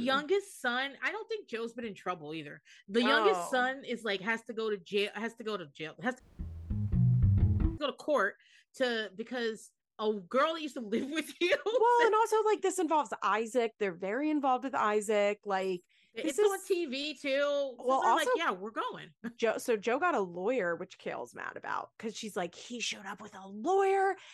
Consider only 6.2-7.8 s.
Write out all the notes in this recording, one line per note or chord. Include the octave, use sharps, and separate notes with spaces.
E2
G#2
B2 F3
G2
F2 G#2
C4 E4